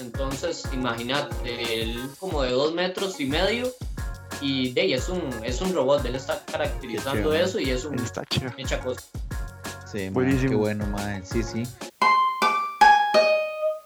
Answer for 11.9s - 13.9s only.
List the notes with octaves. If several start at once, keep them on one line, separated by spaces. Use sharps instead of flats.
C6
D6
G#5
D#5